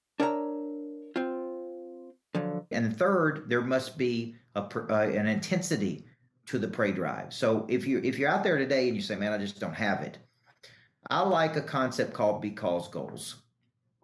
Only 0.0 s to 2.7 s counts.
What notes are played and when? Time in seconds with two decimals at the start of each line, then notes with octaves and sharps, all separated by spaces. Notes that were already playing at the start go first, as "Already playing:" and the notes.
0.20 D4 A#4 C#5 E5 F#5 A#5
1.16 C4 F4
2.35 D3 F3 F#3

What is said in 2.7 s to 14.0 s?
And third, there must be a, uh, an intensity to the prey drive. So if you if you're out there today and you say, "Man, I just don't have it," I like a concept called because goals.